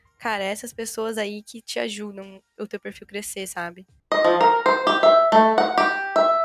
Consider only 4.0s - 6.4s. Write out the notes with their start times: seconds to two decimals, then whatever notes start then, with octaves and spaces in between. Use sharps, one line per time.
4.12 D#5
4.25 F3
4.41 A#4
4.66 C5
4.87 G4
5.03 E5
5.32 A3
5.58 F#5
5.78 G4
6.16 E5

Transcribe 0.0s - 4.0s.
cara, essas pessoas aí que te ajudam o teu perfil crescer, sabe?